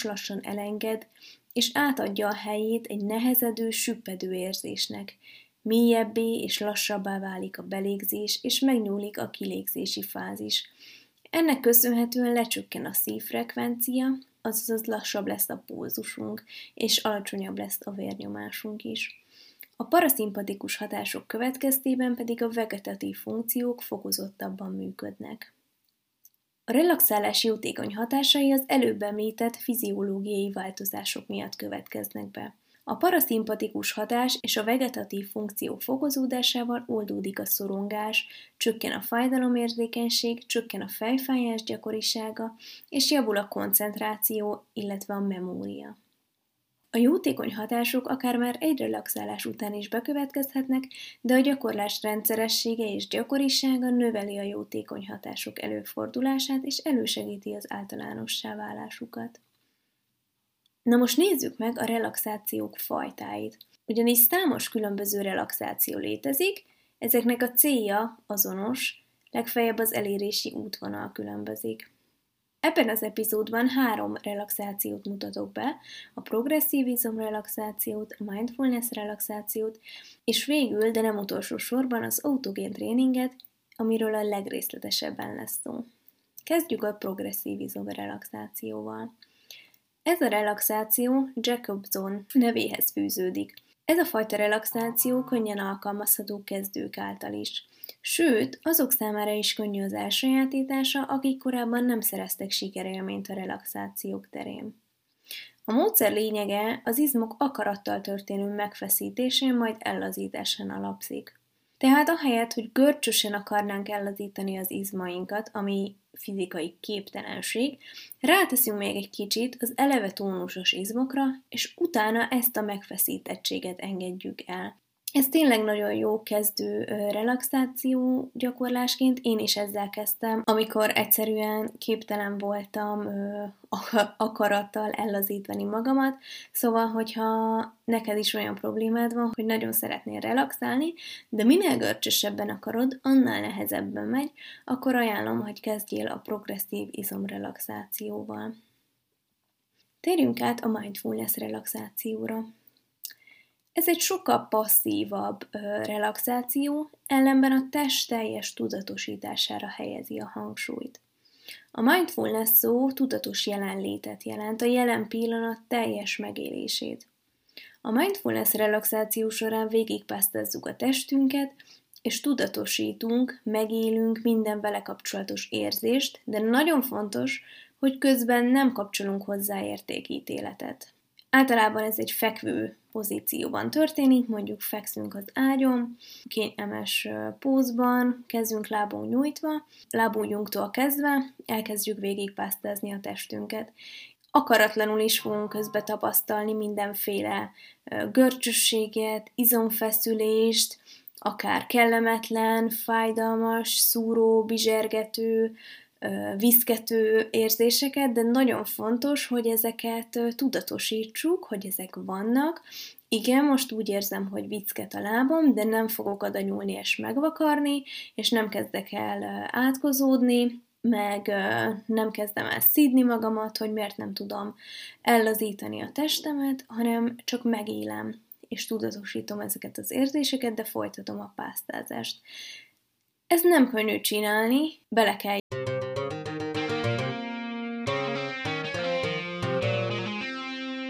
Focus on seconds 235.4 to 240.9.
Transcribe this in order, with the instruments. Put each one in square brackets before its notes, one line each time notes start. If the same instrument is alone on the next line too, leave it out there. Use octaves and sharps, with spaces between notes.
[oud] C3
C3
C3
C#3
D#3
D#3
D#3
[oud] D#3 [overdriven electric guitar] C4
[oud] D#3 [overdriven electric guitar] A#3
[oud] A#2
C3
[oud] C#3 [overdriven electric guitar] C4
[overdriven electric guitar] A#3
C4
[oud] D#3 [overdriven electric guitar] C#4
[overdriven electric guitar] C#4
[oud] F3 [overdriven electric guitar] A#3
[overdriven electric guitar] C4
[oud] D#3 [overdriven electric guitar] F3
[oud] C3
[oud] A#2 [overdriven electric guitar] F#3
[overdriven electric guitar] G#3
F#3
G#3
C4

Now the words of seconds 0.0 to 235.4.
lassan elenged, és átadja a helyét egy nehezedő, süppedő érzésnek. Mélyebbé és lassabbá válik a belégzés, és megnyúlik a kilégzési fázis– Ennek köszönhetően lecsökken a szívfrekvencia, azaz lassabb lesz a pulzusunk, és alacsonyabb lesz a vérnyomásunk is. A paraszimpatikus hatások következtében pedig a vegetatív funkciók fokozottabban működnek. A relaxálás jótékony hatásai az előbb említett fiziológiai változások miatt következnek be. A paraszimpatikus hatás és a vegetatív funkció fokozódásával oldódik a szorongás, csökken a fájdalomérzékenység, csökken a fejfájás gyakorisága, és javul a koncentráció, illetve a memória. A jótékony hatások akár már egy relaxálás után is bekövetkezhetnek, de a gyakorlás rendszeressége és gyakorisága növeli a jótékony hatások előfordulását és elősegíti az általánossá válásukat. Na most nézzük meg a relaxációk fajtáit. Ugyanis számos különböző relaxáció létezik, ezeknek a célja azonos, legfeljebb az elérési útvonal különbözik. Ebben az epizódban három relaxációt mutatok be, a progresszív izomrelaxációt, a mindfulness relaxációt, és végül, de nem utolsó sorban az autogén tréninget, amiről a legrészletesebben lesz szó. Kezdjük a progresszív izomrelaxációval. Ez a relaxáció Jacobson nevéhez fűződik. Ez a fajta relaxáció könnyen alkalmazható kezdők által is. Sőt, azok számára is könnyű az elsajátítása, akik korábban nem szereztek sikerélményt a relaxációk terén. A módszer lényege az izmok akarattal történő megfeszítésén, majd ellazításán alapszik. Tehát ahelyett, hogy görcsösen akarnánk ellazítani az izmainkat, ami fizikai képtelenség, ráteszünk még egy kicsit az eleve tónusos izmokra, és utána ezt a megfeszítettséget engedjük el. Ez tényleg nagyon jó kezdő relaxáció gyakorlásként. Én is ezzel kezdtem, amikor egyszerűen képtelen voltam akarattal ellazítani magamat. Szóval, hogyha neked is olyan problémád van, hogy nagyon szeretnél relaxálni, de minél görcsösebben akarod, annál nehezebben megy, akkor ajánlom, hogy kezdjél a progresszív izomrelaxációval. Térjünk át a mindfulness relaxációra. Ez egy sokkal passzívabb relaxáció, ellenben a test teljes tudatosítására helyezi a hangsúlyt. A mindfulness szó tudatos jelenlétet jelent, a jelen pillanat teljes megélését. A mindfulness relaxáció során végigpásztázzuk a testünket, és tudatosítunk, megélünk minden vele kapcsolatos érzést, de nagyon fontos, hogy közben nem kapcsolunk hozzá értékítéletet. Általában ez egy fekvő pozícióban történik, mondjuk fekszünk az ágyon, kényelmes pózban, kezünk lábunk nyújtva, lábújunktól kezdve elkezdjük végigpásztázni a testünket. Akaratlanul is fogunk közbe tapasztalni mindenféle görcsösséget, izomfeszülést, akár kellemetlen, fájdalmas, szúró, bizsergető, viszkető érzéseket, de nagyon fontos, hogy ezeket tudatosítsuk, hogy ezek vannak. Igen, most úgy érzem, hogy viszket a lábam, de nem fogok oda nyúlni és megvakarni, és nem kezdek el átkozódni, meg nem kezdem el szídni magamat, hogy miért nem tudom ellazítani a testemet, hanem csak megélem, és tudatosítom ezeket az érzéseket, de folytatom a pásztázást. Ez nem könnyű csinálni, bele kell